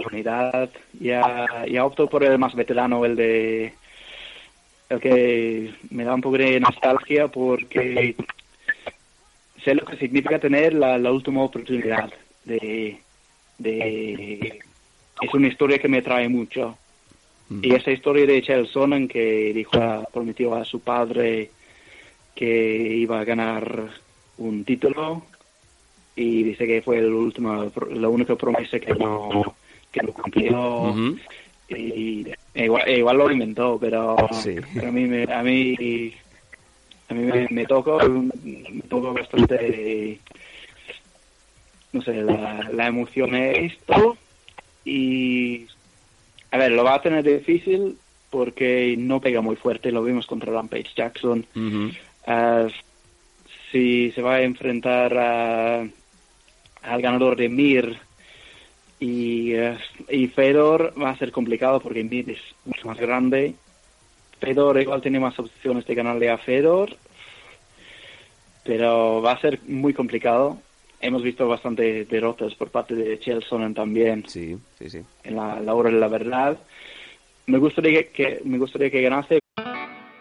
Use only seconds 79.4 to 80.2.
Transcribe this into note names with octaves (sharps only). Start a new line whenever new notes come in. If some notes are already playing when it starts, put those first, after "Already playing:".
A3
B3
D4 F#4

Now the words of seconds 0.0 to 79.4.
la unidad ya, ya opto por el más veterano el de el que me da un poco de nostalgia porque sé lo que significa tener la, la última oportunidad de, de es una historia que me trae mucho y esa historia de Chael Sonnen que dijo a- prometió a su padre que iba a ganar un título y dice que fue el último, la única promesa que no, que no cumplió. Y e igual, e igual lo inventó pero, Sí. pero a mí me, a mí a mí me, me tocó me tocó bastante no sé la, la emoción de esto y a ver lo va a tener difícil porque no pega muy fuerte lo vimos contra Rampage Jackson. Ah, si se va a enfrentar a- al ganador de Mir y, eh, y Fedor va a ser complicado porque Mir es mucho más grande. Fedor igual tiene más opciones de ganarle a Fedor, pero va a ser muy complicado. Hemos visto bastante derrotas por parte de Chelson también Sí, sí, sí. en la, la hora de la verdad. Me gustaría que, que- me gustaría que ganase,